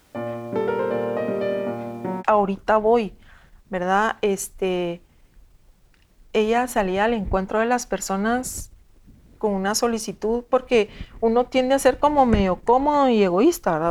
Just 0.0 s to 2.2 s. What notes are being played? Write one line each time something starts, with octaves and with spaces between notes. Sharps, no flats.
A#2 D5
G3 A4
A#4
C5
A#2 D5
D#5
G3
D5
A#2
F#3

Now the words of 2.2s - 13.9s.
Ahorita voy, ¿verdad? Este, ella salía al encuentro de las personas con una solicitud porque uno tiende a ser como medio cómodo y egoísta, ¿verdad?